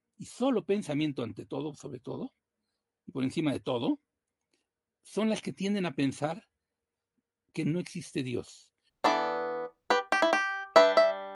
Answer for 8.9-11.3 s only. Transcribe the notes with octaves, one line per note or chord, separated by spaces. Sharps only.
E3 B3 D4 A4 D5
G4 B4
G4
E4
G4
G3 D4 B4 E5
E5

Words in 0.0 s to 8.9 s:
y solo pensamiento ante todo, sobre todo, y por encima de todo, son las que tienden a pensar que no existe Dios.